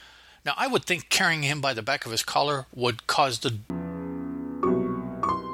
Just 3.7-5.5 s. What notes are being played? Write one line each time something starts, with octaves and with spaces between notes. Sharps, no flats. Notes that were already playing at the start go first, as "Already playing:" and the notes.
Already playing: E2 C#3 F3
C2 B2 F#3 C#6
C#6
C6